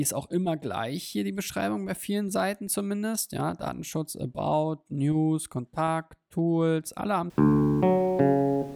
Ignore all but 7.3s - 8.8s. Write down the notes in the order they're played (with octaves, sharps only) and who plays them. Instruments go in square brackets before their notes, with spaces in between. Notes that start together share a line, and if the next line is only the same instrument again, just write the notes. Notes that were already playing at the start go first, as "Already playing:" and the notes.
[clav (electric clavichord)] D2
F#3
C#3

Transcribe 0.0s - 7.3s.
ist auch immer gleich hier, die Beschreibung bei vielen Seiten zumindest. Ja, Datenschutz, About, News, Kontakt, Tools, alle haben